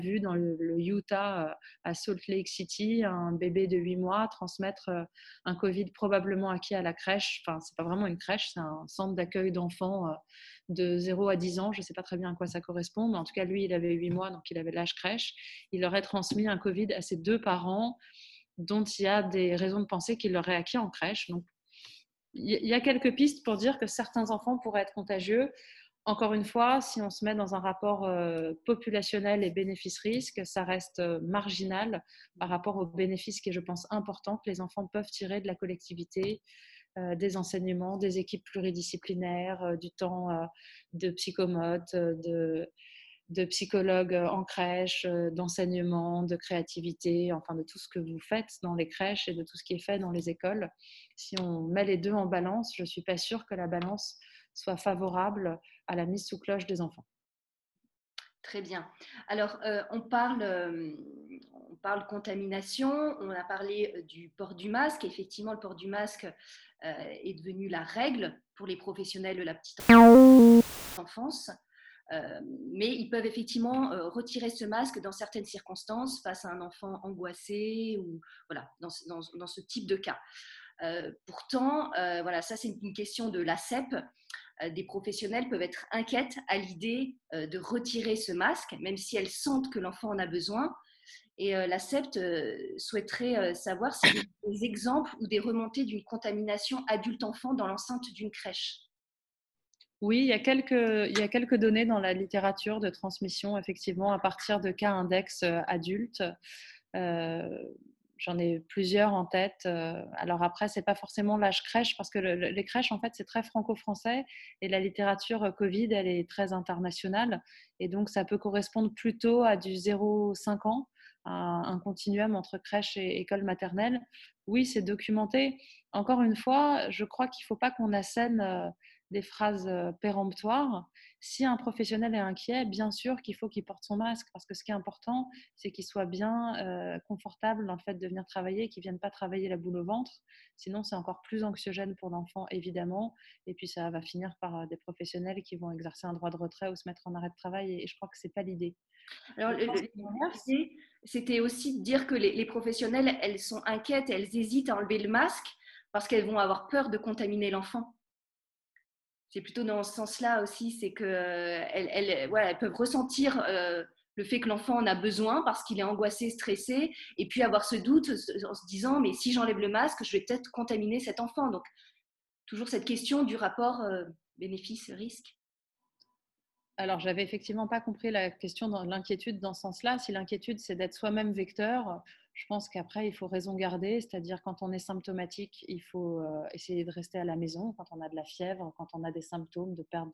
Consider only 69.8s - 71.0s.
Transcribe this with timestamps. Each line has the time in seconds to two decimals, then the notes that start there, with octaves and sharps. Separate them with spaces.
69.89 A#3
70.15 C4
70.39 A#3